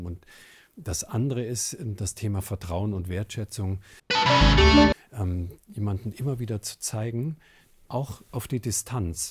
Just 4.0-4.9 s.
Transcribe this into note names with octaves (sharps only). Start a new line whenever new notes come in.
B4 A5
C3 C#4 D5 B5
G#1
D2 A3 G4
D4 D5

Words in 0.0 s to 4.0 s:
Und das andere ist das Thema Vertrauen und Wertschätzung,